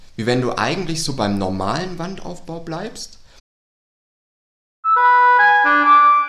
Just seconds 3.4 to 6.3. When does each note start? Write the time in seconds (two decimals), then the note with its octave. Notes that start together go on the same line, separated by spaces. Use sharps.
4.85 E6
4.97 B4
5.39 G#5
5.65 D4
5.85 D6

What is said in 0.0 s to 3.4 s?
wie wenn du eigentlich so beim normalen Wandaufbau bleibst